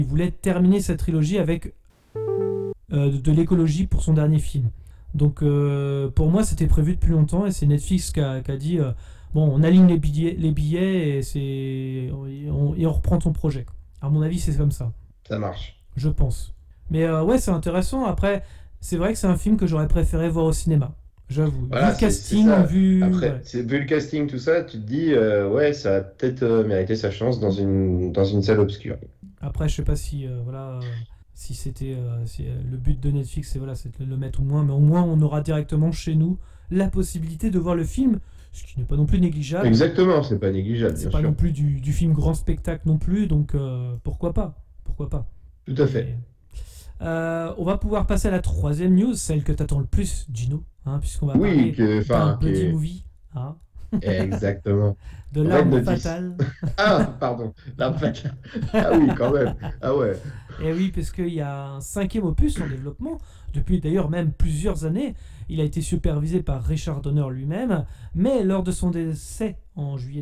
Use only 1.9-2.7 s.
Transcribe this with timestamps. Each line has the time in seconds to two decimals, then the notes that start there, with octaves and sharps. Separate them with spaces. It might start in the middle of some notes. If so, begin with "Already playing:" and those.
2.15 A2 A4
2.28 G4
2.38 G3 A4